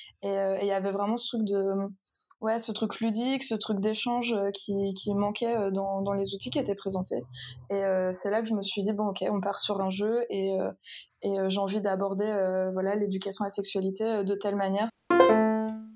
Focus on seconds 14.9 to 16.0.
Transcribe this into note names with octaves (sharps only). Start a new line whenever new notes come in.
F4
C5
A3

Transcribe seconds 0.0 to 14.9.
Euh, et il y avait vraiment ce truc de ouais, ce truc ludique, ce truc d'échange qui, qui manquait dans, dans les outils qui étaient présentés. Et c'est là que je me suis dit bon ok, on part sur un jeu et et euh, j'ai envie d'aborder euh, voilà l'éducation à la sexualité euh, de telle manière,